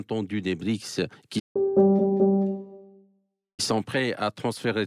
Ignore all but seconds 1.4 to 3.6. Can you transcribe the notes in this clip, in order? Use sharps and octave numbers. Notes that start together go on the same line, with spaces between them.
G4
G3
G3
G3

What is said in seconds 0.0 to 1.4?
tendue des BRICS, qui